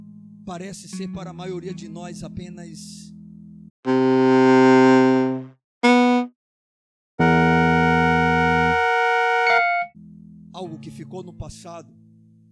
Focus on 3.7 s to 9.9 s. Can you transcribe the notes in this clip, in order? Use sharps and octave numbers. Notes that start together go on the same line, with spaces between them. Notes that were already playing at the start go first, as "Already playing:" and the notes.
C3
B3
E2 A#4 F#5
F5 C#7